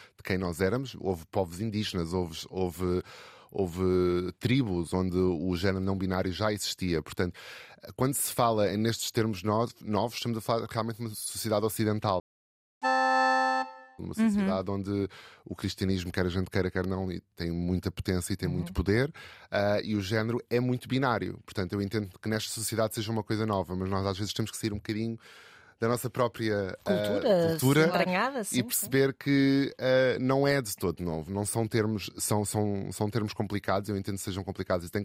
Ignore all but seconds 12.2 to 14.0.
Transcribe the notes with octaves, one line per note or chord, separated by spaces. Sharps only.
C4 A5